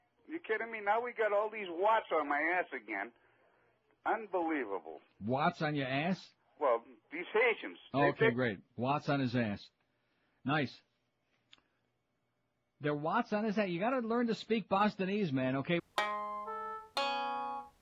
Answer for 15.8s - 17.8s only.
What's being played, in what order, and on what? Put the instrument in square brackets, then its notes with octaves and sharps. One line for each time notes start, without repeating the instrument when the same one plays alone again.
[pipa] G#3 [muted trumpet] C6
[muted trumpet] A4
[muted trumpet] B3 [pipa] C#4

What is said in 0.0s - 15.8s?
You kidding me? Now we got all these watts on my ass again. Unbelievable. Watts on your ass? Well, these Haitians. Oh, okay, great. Watts on his ass. Nice. They're Watts on his ass. You gotta learn to speak Bostonese, man, okay?